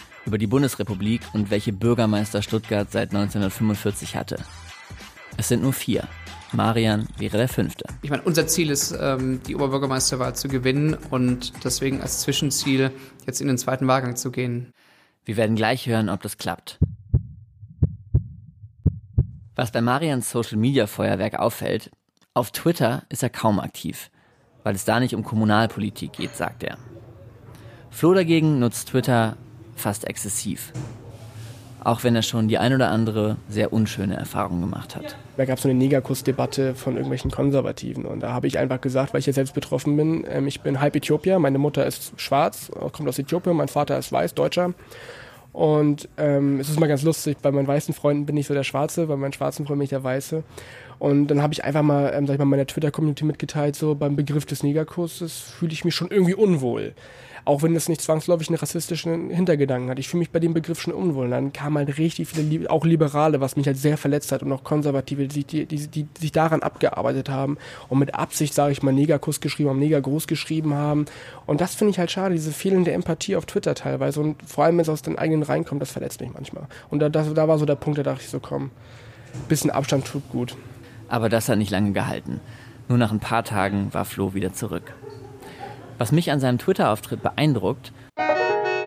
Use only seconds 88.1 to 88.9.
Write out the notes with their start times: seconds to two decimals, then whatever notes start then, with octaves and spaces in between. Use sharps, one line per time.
88.18 D#4 F#5
88.29 D#5
88.35 F#4
88.40 A#4
88.49 G#4
88.64 F#4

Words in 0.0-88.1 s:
über die Bundesrepublik und welche Bürgermeister Stuttgart seit 1945 hatte. Es sind nur vier. Marian wäre der fünfte. Ich meine, unser Ziel ist, ähm, die Oberbürgermeisterwahl zu gewinnen und deswegen als Zwischenziel jetzt in den zweiten Wahlgang zu gehen. Wir werden gleich hören, ob das klappt. Was bei Marians Social Media Feuerwerk auffällt, auf Twitter ist er kaum aktiv, weil es da nicht um Kommunalpolitik geht, sagt er. Flo dagegen nutzt Twitter fast exzessiv. Auch wenn er schon die ein oder andere sehr unschöne Erfahrung gemacht hat. Da gab es so eine Negerkuss-Debatte von irgendwelchen Konservativen. Und da habe ich einfach gesagt, weil ich ja selbst betroffen bin, ähm, ich bin halb Äthiopier, meine Mutter ist schwarz, kommt aus Äthiopien, mein Vater ist weiß, Deutscher. Und ähm, es ist mal ganz lustig, bei meinen weißen Freunden bin ich so der Schwarze, bei meinen schwarzen Freunden bin ich der Weiße. Und dann habe ich einfach mal, ähm, sag ich mal, meiner Twitter-Community mitgeteilt, so beim Begriff des Negerkurses fühle ich mich schon irgendwie unwohl. Auch wenn das nicht zwangsläufig einen rassistischen Hintergedanken hat. Ich fühle mich bei dem Begriff schon unwohl. Dann kamen halt richtig viele, auch Liberale, was mich halt sehr verletzt hat und auch Konservative, die, die, die, die sich daran abgearbeitet haben und mit Absicht, sage ich mal, Negerkuss geschrieben haben, Neger geschrieben haben. Und das finde ich halt schade, diese fehlende Empathie auf Twitter teilweise. Und vor allem, wenn es aus den eigenen reinkommt, das verletzt mich manchmal. Und da, das, da war so der Punkt, da dachte ich so, komm, bisschen Abstand tut gut. Aber das hat nicht lange gehalten. Nur nach ein paar Tagen war Flo wieder zurück. Was mich an seinem Twitter-Auftritt beeindruckt,